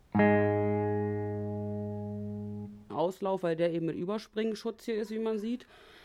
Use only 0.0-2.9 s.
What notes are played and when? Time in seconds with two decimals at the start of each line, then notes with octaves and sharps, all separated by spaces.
0.15 G#2 G#3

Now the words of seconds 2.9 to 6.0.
Auslauf, weil der eben mit Überspringenschutz hier ist, wie man sieht.